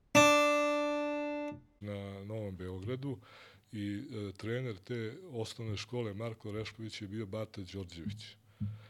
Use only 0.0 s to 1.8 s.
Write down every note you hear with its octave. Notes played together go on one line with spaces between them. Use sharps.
D4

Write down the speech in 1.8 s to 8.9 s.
na Novom Beogradu i e, trener te osnovne škole Marko Orešković je bio Bata Đorđević.